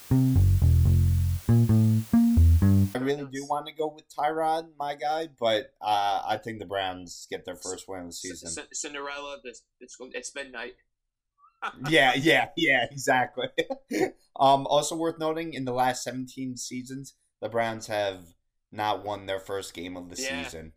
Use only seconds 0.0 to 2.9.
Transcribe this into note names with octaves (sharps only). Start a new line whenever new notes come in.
C3
F#1
E1
F1
A#2
A2
A#3
E2
G2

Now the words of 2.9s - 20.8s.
really do want to go with Tyrod, my guy, but uh, I think the Browns get their first win of the season. C- Cinderella. This it's it's midnight. yeah, yeah, yeah, exactly. um, also worth noting, in the last seventeen seasons, the Browns have not won their first game of the Yeah. season.